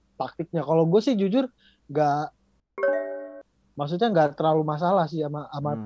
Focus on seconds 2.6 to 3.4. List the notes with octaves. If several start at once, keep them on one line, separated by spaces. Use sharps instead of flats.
G4
C#5
D4
E5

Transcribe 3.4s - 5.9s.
maksudnya nggak terlalu masalah sih sama sama hmm.